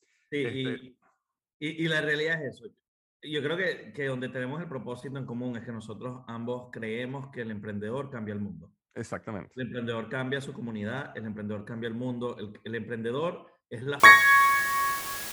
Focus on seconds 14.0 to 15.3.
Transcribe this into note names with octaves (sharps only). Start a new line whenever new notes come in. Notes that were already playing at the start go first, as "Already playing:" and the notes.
C#6 G#6 A#6 C#7